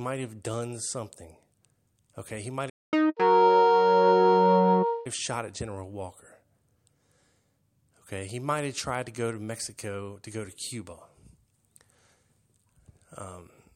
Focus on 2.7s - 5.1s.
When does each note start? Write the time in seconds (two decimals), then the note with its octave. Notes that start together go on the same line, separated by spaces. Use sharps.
2.93 D#4
3.19 F#3 A#4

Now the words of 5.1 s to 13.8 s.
have shot at General Walker. Okay, he might have tried to go to Mexico to go to Cuba. Um,